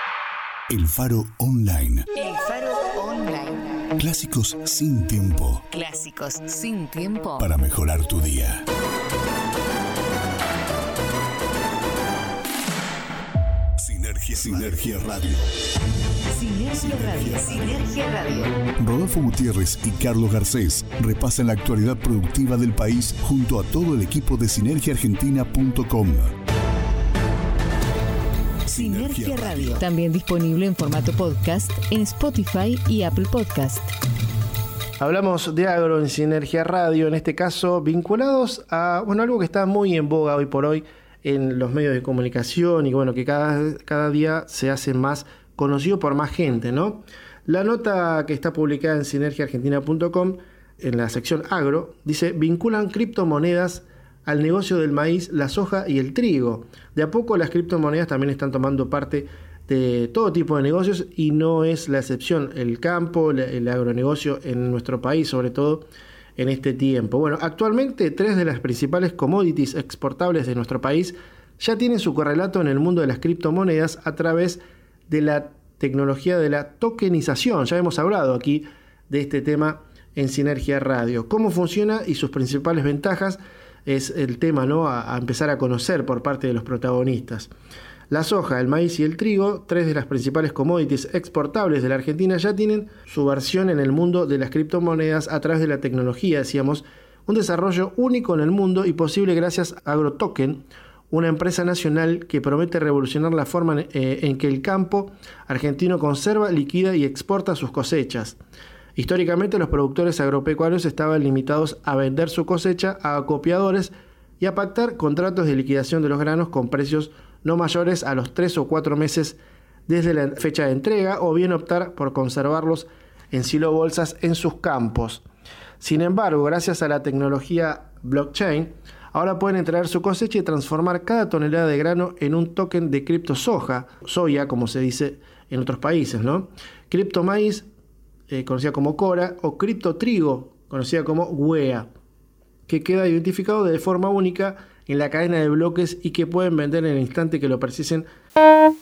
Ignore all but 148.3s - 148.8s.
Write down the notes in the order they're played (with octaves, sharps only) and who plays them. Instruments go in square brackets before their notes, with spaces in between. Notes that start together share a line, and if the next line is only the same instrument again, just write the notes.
[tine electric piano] D#4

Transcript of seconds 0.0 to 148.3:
El Faro Online. El Faro Online. Clásicos sin tiempo. Clásicos sin tiempo. Para mejorar tu día. Sinergia, Sinergia Radio. Sinergia Radio. Sinergia Radio. Rodolfo Gutiérrez y Carlos Garcés repasan la actualidad productiva del país junto a todo el equipo de sinergiaargentina.com. Sinergia Radio. También disponible en formato podcast en Spotify y Apple Podcast. Hablamos de agro en Sinergia Radio, en este caso vinculados a bueno, algo que está muy en boga hoy por hoy en los medios de comunicación y bueno, que cada, cada día se hace más conocido por más gente, ¿no? La nota que está publicada en sinergiaargentina.com en la sección agro dice vinculan criptomonedas al negocio del maíz, la soja y el trigo. De a poco las criptomonedas también están tomando parte de todo tipo de negocios y no es la excepción el campo, el agronegocio en nuestro país, sobre todo en este tiempo. Bueno, actualmente tres de las principales commodities exportables de nuestro país ya tienen su correlato en el mundo de las criptomonedas a través de la tecnología de la tokenización. Ya hemos hablado aquí de este tema en Sinergia Radio. ¿Cómo funciona y sus principales ventajas? Es el tema ¿no? a, a empezar a conocer por parte de los protagonistas. La soja, el maíz y el trigo, tres de las principales commodities exportables de la Argentina, ya tienen su versión en el mundo de las criptomonedas a través de la tecnología, decíamos, un desarrollo único en el mundo y posible gracias a AgroToken, una empresa nacional que promete revolucionar la forma eh, en que el campo argentino conserva, liquida y exporta sus cosechas. Históricamente los productores agropecuarios estaban limitados a vender su cosecha a acopiadores y a pactar contratos de liquidación de los granos con precios no mayores a los 3 o 4 meses desde la fecha de entrega o bien optar por conservarlos en silo bolsas en sus campos. Sin embargo, gracias a la tecnología blockchain, ahora pueden traer su cosecha y transformar cada tonelada de grano en un token de cripto soja, soya como se dice en otros países, ¿no? Cripto maíz, eh, conocida como Cora, o cripto trigo, conocida como WEA, que queda identificado de forma única en la cadena de bloques y que pueden vender en el instante que lo precisen